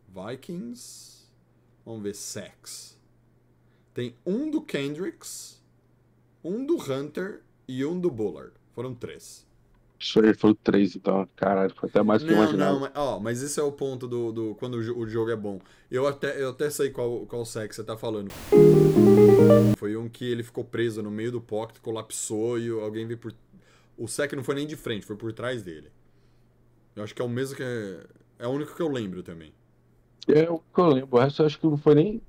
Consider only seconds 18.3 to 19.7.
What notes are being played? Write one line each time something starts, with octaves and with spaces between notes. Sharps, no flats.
D#3 G3 A#3 D4 F4 G#4
G4
A#2 G#3 D#4 F4
G4
G#4
G4
A#2 G#3 D#4 A#4
D5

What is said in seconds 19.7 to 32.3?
Foi um que ele ficou preso no meio do pocket, colapsou e alguém veio por. O sec não foi nem de frente, foi por trás dele. Eu acho que é o mesmo que. É, é o único que eu lembro também. É o que eu lembro. O resto eu acho que não foi nem.